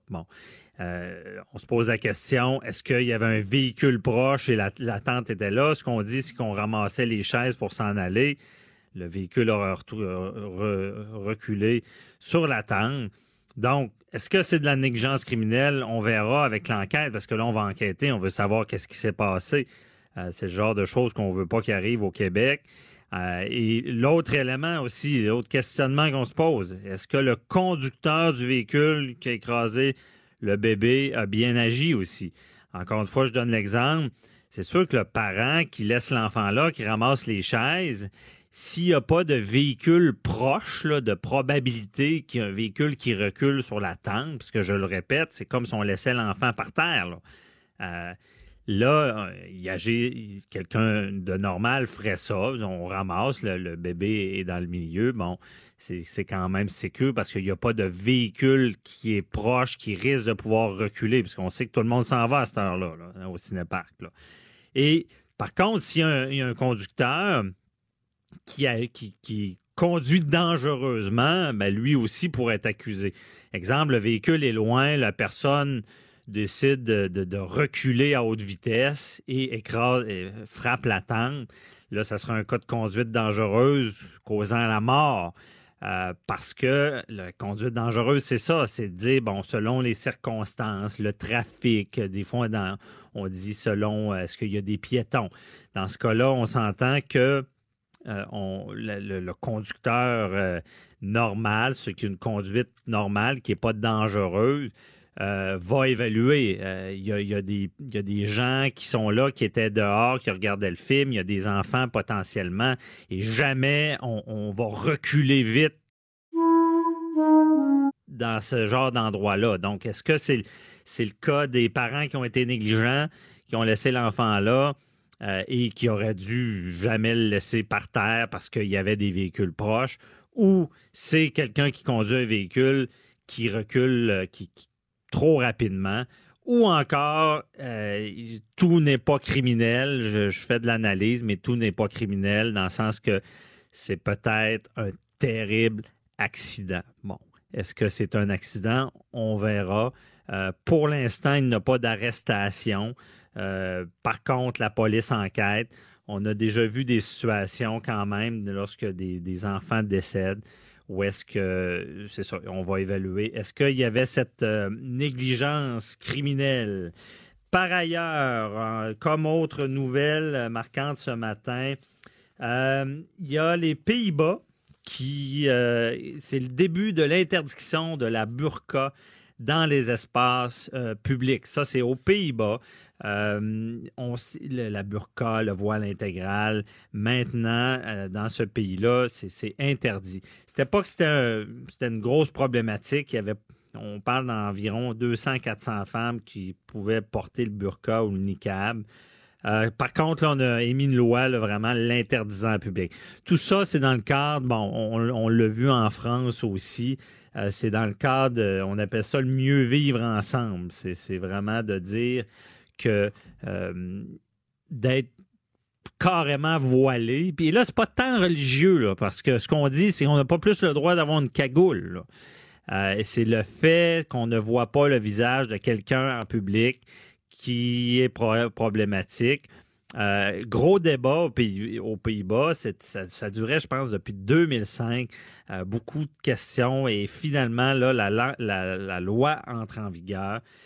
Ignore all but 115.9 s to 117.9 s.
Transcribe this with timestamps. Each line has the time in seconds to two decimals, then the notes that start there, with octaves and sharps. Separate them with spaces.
116.34 E4
117.14 D#4
117.55 C#4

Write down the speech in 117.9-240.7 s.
dans ce genre d'endroit-là. Donc, est-ce que c'est le cas des parents qui ont été négligents, qui ont laissé l'enfant là euh, et qui auraient dû jamais le laisser par terre parce qu'il y avait des véhicules proches, ou c'est quelqu'un qui conduit un véhicule qui recule euh, trop rapidement, ou encore euh, tout n'est pas criminel. Je, fais de l'analyse, mais tout n'est pas criminel dans le sens que c'est peut-être un terrible accident. Bon, est-ce que c'est un accident? On verra. Euh, pour l'instant, il n'y a pas d'arrestation. Euh, par contre, la police enquête. On a déjà vu des situations quand même lorsque des, enfants décèdent. Ou est-ce que, c'est ça, on va évaluer. Est-ce qu'il y avait cette euh, négligence criminelle? Par ailleurs, comme autre nouvelle marquante ce matin, il y a les Pays-Bas qui euh, c'est le début de l'interdiction de la burqa dans les espaces euh, publics. Ça, c'est aux Pays-Bas. Euh, on, la burqa, le voile intégral, maintenant, dans ce pays-là, c'est interdit. C'était pas que c'était c'était une grosse problématique. Il y avait, on parle d'environ 200-400 femmes qui pouvaient porter le burqa ou le niqab. Euh, par contre, là, on a émis une loi vraiment l'interdisant en public. Tout ça, c'est dans le cadre, bon, on, l'a vu en France aussi, euh, c'est dans le cadre, on appelle ça le mieux vivre ensemble. C'est vraiment de dire que euh, d'être carrément voilé. Puis là, c'est pas tant religieux, là, parce que ce qu'on dit, c'est qu'on n'a pas plus le droit d'avoir une cagoule. Euh, c'est le fait qu'on ne voit pas le visage de quelqu'un en public qui est problématique. Euh, gros débat aux, Pays, aux Pays-Bas, ça, durait, je pense, depuis 2005. Euh, beaucoup de questions et finalement, là, la, loi entre en vigueur.